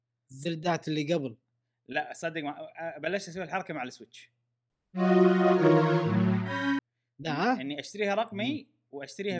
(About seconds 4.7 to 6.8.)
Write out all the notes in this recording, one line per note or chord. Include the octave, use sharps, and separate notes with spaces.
F#3 F4 F#4 D#5
D#3 E3 F4 A#4 C#5
A2 F#3
C#4 B5 G6 A#6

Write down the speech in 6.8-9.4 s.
لا؟ إني أشتريها رقمي وأشتريها.